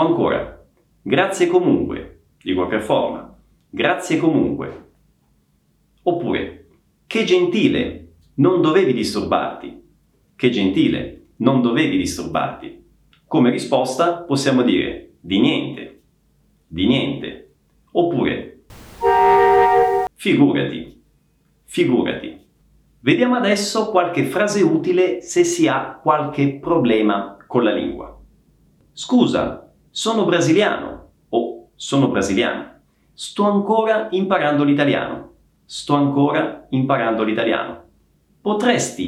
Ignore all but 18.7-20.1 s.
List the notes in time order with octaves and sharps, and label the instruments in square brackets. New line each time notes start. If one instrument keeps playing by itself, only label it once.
[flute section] G4 A#4 F#5 A#5